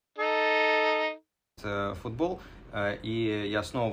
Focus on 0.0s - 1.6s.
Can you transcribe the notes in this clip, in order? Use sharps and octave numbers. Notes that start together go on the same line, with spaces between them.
D#4 A4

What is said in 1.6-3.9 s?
э, футбол. Э, и я снова